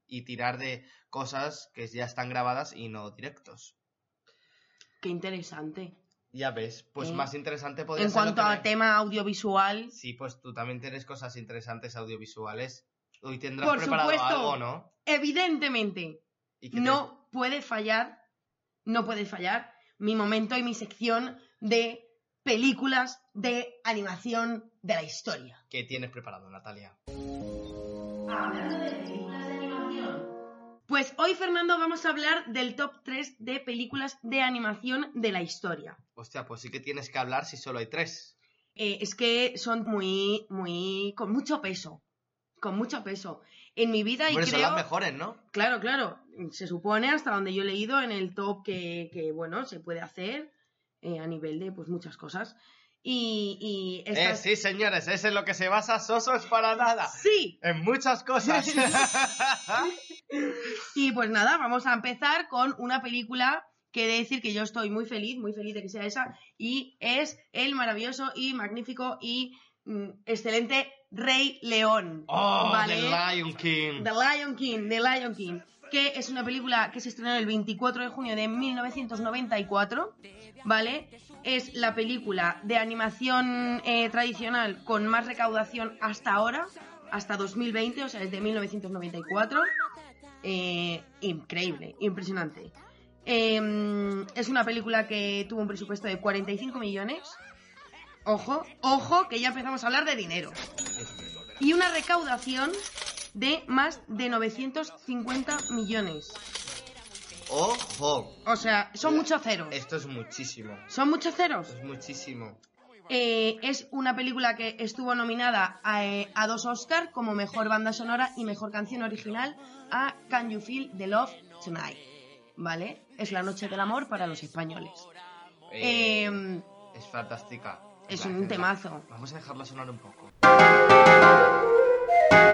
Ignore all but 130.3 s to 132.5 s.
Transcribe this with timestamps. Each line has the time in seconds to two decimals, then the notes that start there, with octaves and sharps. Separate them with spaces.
130.43 F4 G4 C5
130.59 F#4 G#4
130.89 G4 A4 C5
131.06 F#4 G#4
131.22 F4 G4
131.38 B4
131.61 A#4
131.73 A#4
131.78 C5
131.85 B4
132.09 F5
132.21 D#5
132.31 F#4 G#4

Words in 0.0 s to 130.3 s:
y tirar de cosas que ya están grabadas y no directos. Qué interesante. Ya ves, pues Eh, más interesante podría En ser cuanto a tema audiovisual, Sí, pues tú también tienes cosas interesantes audiovisuales. Hoy tendrás por preparado supuesto, algo, ¿no? evidentemente, ¿Y qué te- no puede fallar, no puede fallar mi momento y mi sección de películas de animación de la historia. ¿Qué tienes preparado, Natalia? Hablando de películas de animación. Pues hoy, Fernando, vamos a hablar del top 3 de películas de animación de la historia. Hostia, pues sí que tienes que hablar si solo hay tres. Eh, es que son muy, muy, con mucho peso. Con mucho peso. En mi vida, y Bueno, son creo. las mejores, ¿no? Claro, claro. Se supone, hasta donde yo he leído, en el top que, que, bueno, se puede hacer eh, a nivel de pues muchas cosas. Y, y Eh, sí, señores, ese es lo que se basa Soso es para nada. Sí. En muchas cosas. Y pues nada, vamos a empezar con una película que he de decir que yo estoy muy feliz, muy feliz de que sea esa, y es el maravilloso y magnífico y mm, excelente Rey León. oh, ¿vale? The Lion King. The Lion King, The Lion King, que es una película que se estrenó el 24 de junio de 1994, ¿vale? Es la película de animación eh, tradicional con más recaudación hasta ahora, hasta 2020, o sea, desde 1994. Eh, increíble, impresionante. Eh, es una película que tuvo un presupuesto de 45 millones. Ojo, ojo, que ya empezamos a hablar de dinero y una recaudación de más de 950 millones. Ojo. O sea, son muchos ceros. Esto es muchísimo. Son muchos ceros. Es muchísimo. Eh, es una película que estuvo nominada a, eh, a dos Oscars como mejor banda sonora y mejor canción original a Can You Feel the Love Tonight. ¿Vale? Es la noche del amor para los españoles. Eh, Eh, es fantástica. es un temazo. Vamos a dejarla sonar un poco.